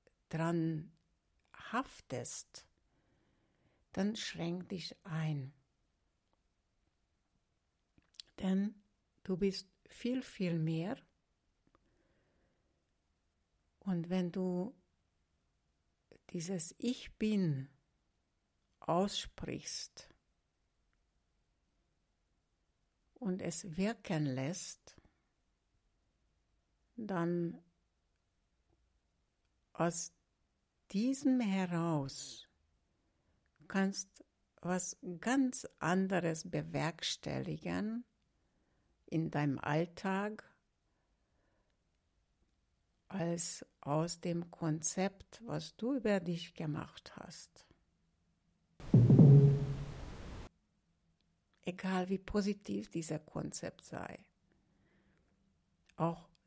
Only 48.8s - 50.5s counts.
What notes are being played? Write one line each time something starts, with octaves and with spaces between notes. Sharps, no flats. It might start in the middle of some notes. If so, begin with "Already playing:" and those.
A#2
B2
D3
C#3